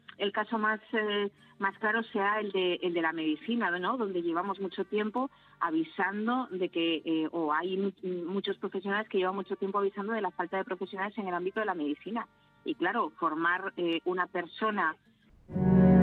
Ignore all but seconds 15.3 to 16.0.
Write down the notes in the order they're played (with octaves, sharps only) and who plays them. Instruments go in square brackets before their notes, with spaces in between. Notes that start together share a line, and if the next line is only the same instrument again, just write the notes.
[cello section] D#2 C#3 F#3